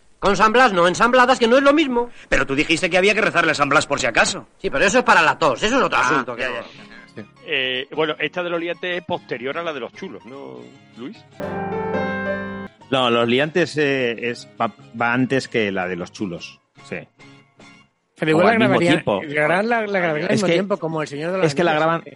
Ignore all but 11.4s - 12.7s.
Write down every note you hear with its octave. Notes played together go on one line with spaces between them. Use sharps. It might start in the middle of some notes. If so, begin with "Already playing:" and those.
Already playing: G1 F2 D3 G3 C4 D5
G4
A4
G2 G3 C4 C5
D5